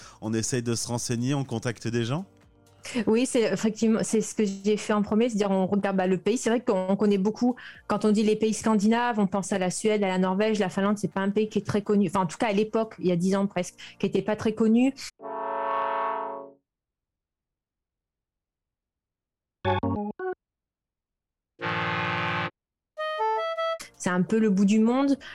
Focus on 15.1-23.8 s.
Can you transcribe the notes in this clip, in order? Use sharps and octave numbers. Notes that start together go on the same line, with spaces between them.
C#3 F#3 A3
G2 F#4 C#5 G#5 A5
G2 A#3 C#4
G#3
F#4
G2 A#2 D#3 F3
D#5
A4
E5
E5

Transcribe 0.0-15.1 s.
on essaye de se renseigner, on contacte des gens? Oui, c'est effectivement c'est ce que j'ai fait en premier, c'est-à-dire on regarde bah, le pays. C'est vrai qu'on connaît beaucoup. Quand on dit les pays scandinaves, on pense à la Suède, à la Norvège, la Finlande. C'est pas un pays qui est très connu. Enfin, en tout cas à l'époque, il y a dix ans presque, qui était pas très connu.